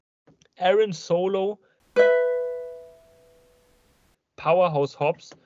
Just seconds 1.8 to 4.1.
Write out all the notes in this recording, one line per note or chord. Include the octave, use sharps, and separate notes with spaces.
B4 E5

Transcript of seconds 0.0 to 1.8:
Aaron Solo,